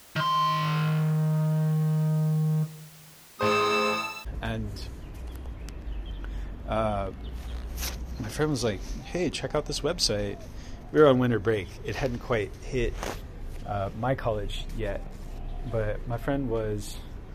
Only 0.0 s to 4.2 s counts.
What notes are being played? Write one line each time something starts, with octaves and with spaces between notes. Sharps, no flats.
D#3 C6
A1 G#4 C5 A5 D#6 E6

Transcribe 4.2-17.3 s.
and uh, my friend was like, "Hey, check out this website." We were on winter break; it hadn't quite hit uh, my college yet, but my friend was